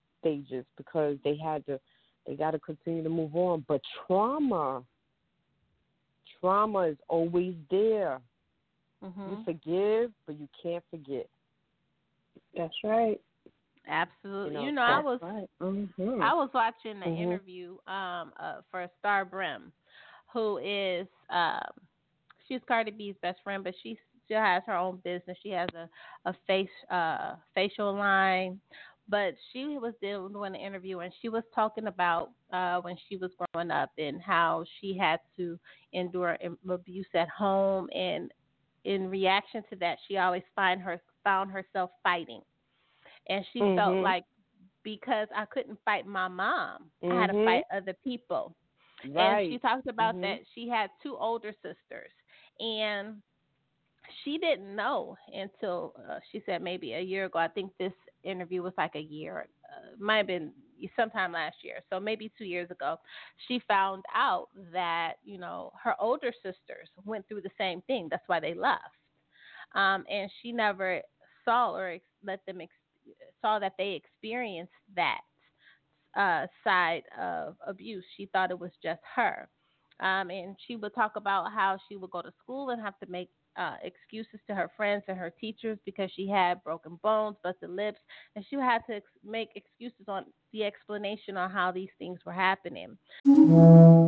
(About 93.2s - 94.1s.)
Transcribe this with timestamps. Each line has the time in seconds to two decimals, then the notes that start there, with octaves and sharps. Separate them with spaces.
93.26 C#4
93.36 D#4
93.46 E3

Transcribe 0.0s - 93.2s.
stages because they had to they got to continue to move on, but trauma trauma is always there. Mhm. You forgive, but you can't forget. That's right. Absolutely. You You know, know, I was Right. Mm-hmm. I was watching an Mhm. interview um uh, for Star Brim, who is um she's Cardi B's best friend, but she still has her own business. She has a a face uh facial line, but she was doing an interview and she was talking about uh when she was growing up and how she had to endure abuse at home and in reaction to that she always find her found herself fighting and she felt Mhm. like because I couldn't fight my mom, I had to Mhm. fight other people. Right. And she talked about Mhm. that she had two older sisters, and she didn't know until uh, she said maybe a year ago. I think this interview was like a year, uh, might have been sometime last year, so maybe two years ago. She found out that you know her older sisters went through the same thing. That's why they left, um, and she never saw or ex- let them ex- saw that they experienced that uh, side of abuse. She thought it was just her. Um, and she would talk about how she would go to school and have to make uh, excuses to her friends and her teachers because she had broken bones, busted lips, and she had to ex- make excuses on the explanation on how these things were happening.